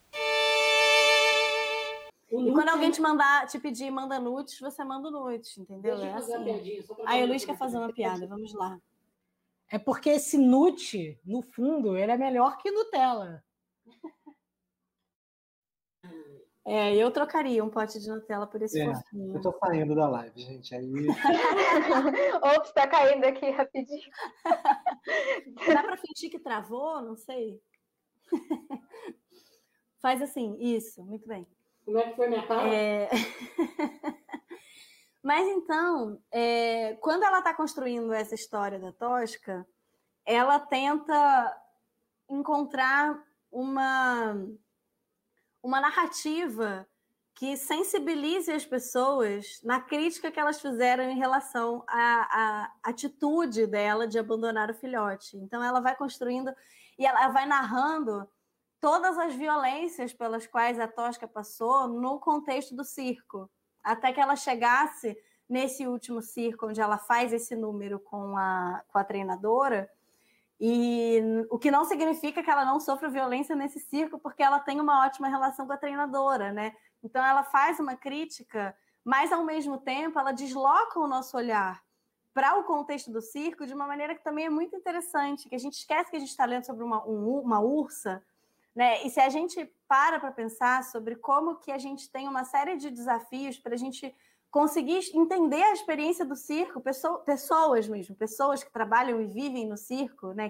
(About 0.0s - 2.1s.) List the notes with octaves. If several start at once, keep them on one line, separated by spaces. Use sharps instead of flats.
A4 D5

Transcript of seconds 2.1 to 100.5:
E quando alguém te mandar, te pedir, manda nudes, você manda nudes, entendeu? Deixa é assim. Aí o Luiz quer fazer uma piada, vamos lá. É porque esse nut, no fundo, ele é melhor que Nutella. É, eu trocaria um pote de Nutella por esse é, fofinho. Eu tô saindo da live, gente. Aí. Ops, tá caindo aqui rapidinho. Dá pra fingir que travou? Não sei. Faz assim, isso, muito bem. Como é que foi minha fala? É... Mas então, é... quando ela está construindo essa história da Tosca, ela tenta encontrar uma, uma narrativa que sensibilize as pessoas na crítica que elas fizeram em relação à, à, atitude dela de abandonar o filhote. Então, ela vai construindo e ela vai narrando todas as violências pelas quais a Tosca passou no contexto do circo, até que ela chegasse nesse último circo, onde ela faz esse número com a, com a treinadora, e o que não significa que ela não sofra violência nesse circo, porque ela tem uma ótima relação com a treinadora, né? Então ela faz uma crítica, mas ao mesmo tempo ela desloca o nosso olhar para o contexto do circo de uma maneira que também é muito interessante, que a gente esquece que a gente está lendo sobre uma, um, uma ursa, né? E se a gente para para pensar sobre como que a gente tem uma série de desafios para a gente conseguir entender a experiência do circo, pessoas mesmo, pessoas que trabalham e vivem no circo, né?